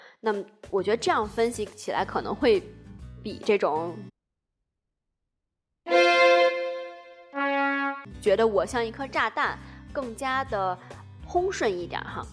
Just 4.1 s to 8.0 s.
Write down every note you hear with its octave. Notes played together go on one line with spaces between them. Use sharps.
F4 C5
C#4